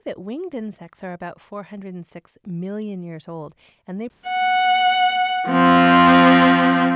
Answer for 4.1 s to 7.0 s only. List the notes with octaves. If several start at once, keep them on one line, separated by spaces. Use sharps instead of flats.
F#5
F3 C4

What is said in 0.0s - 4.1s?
that winged insects are about 406 million years old, and they